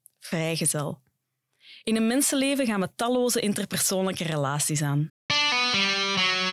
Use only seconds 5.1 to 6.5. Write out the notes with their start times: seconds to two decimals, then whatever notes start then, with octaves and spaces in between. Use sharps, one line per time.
5.30 D4
5.52 B3
5.74 G3
6.17 F#3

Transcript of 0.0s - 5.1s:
vrijgezel. In een mensenleven gaan we talloze interpersoonlijke relaties aan.